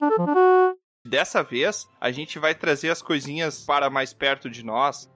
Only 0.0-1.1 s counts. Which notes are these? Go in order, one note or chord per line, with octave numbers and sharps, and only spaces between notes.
D4
A4
F3
D4
F#4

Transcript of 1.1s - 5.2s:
dessa vez a gente vai trazer as coisinhas para mais perto de nós,